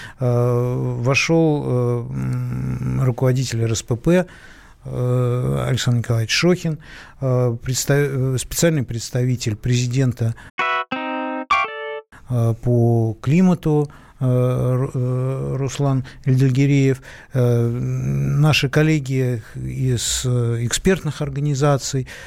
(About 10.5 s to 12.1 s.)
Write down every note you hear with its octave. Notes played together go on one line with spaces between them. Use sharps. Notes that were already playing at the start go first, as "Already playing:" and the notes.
F#4 B4 E5
C4 D#4
E5 F5 G5 C#6 D6
A4 D5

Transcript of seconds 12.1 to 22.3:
по климату Руслан Эльдельгиреев, наши коллеги из экспертных организаций.